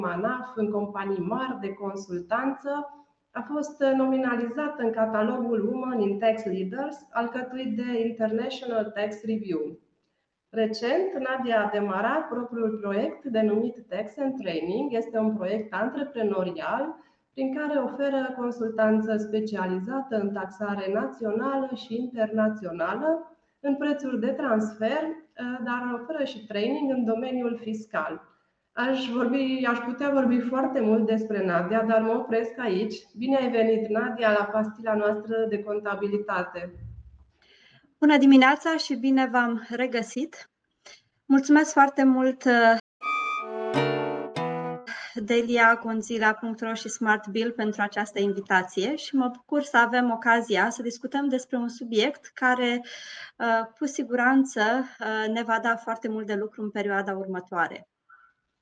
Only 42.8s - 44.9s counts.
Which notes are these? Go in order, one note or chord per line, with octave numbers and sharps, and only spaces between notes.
D6 D#6
A3 F#4
C#3 D4 A#4
E3 B3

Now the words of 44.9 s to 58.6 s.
Delia Gonzila.ro și Smart Bill pentru această invitație și mă bucur să avem ocazia să discutăm despre un subiect care uh, cu siguranță uh, ne va da foarte mult de lucru în perioada următoare.